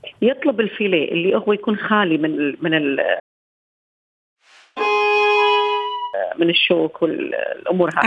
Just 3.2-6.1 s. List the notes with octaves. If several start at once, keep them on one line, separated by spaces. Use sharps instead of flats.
G#4 C6
B5